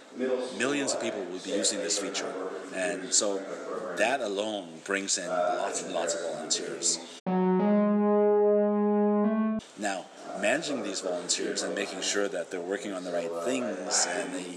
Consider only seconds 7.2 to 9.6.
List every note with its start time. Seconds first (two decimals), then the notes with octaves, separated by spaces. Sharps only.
7.26 F#3
7.59 G#3
9.24 A3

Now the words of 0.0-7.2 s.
millions of people will be using this feature, and so that alone brings in lots and lots of volunteers.